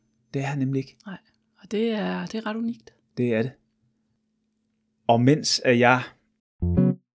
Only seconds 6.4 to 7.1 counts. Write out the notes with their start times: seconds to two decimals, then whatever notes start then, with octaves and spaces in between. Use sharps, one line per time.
6.62 F2
6.77 C#3 F#3 B3